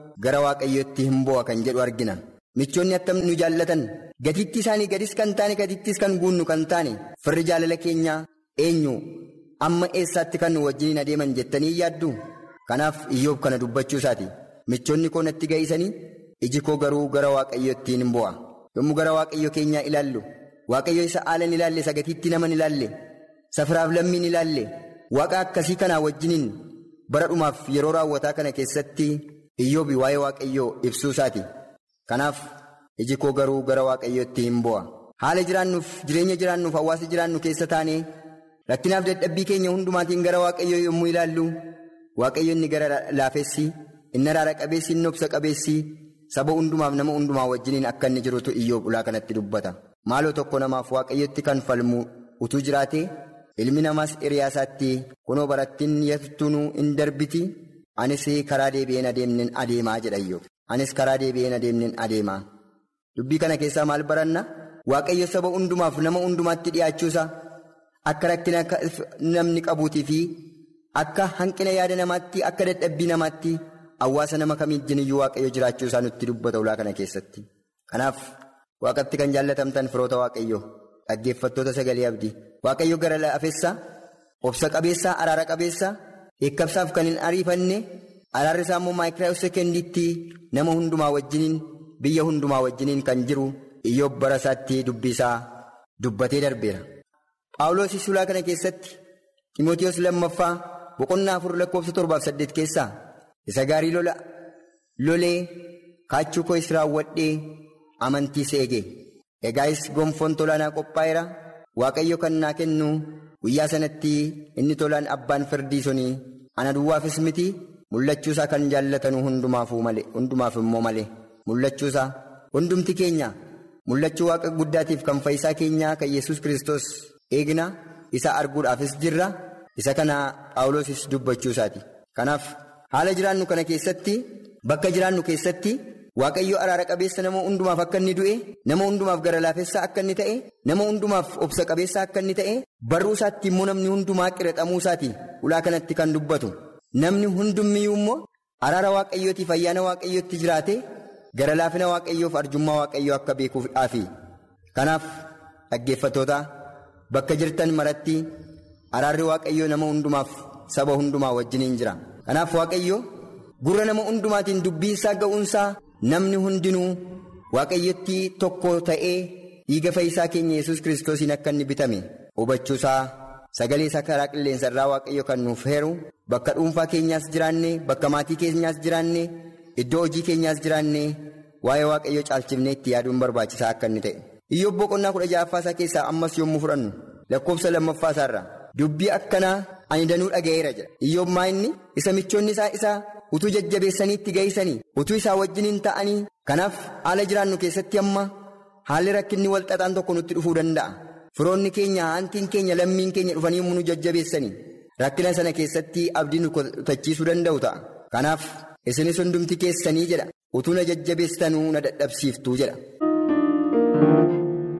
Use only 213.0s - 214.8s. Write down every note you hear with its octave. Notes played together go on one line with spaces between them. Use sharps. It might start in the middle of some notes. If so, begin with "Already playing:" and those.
Already playing: D#4 F4
D4
A#3
D3
D#3
E3
F3